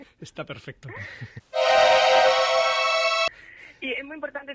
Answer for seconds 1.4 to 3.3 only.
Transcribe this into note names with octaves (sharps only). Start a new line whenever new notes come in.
C5 D#5 E5 F#5 G5 A#5
E5 C#6 E6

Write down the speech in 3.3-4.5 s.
Y es muy importante